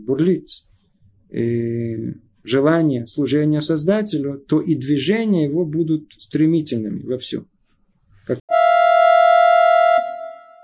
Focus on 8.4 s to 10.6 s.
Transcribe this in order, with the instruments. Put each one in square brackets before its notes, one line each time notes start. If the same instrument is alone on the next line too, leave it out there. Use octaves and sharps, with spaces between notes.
[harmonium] E5 F5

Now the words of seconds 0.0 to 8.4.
бурлит и желание служения Создателю, то и движения его будут стремительными во всем. Как